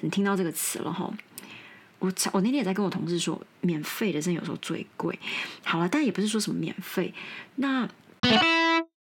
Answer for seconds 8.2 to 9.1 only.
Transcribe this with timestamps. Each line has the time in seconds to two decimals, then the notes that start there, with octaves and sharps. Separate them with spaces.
8.24 B3
8.30 A3
8.36 F#4
8.42 E4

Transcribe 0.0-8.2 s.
你听到这个词了哈？我我那天也在跟我同事说，免费的真有时候最贵。好了，但也不是说什么免费。那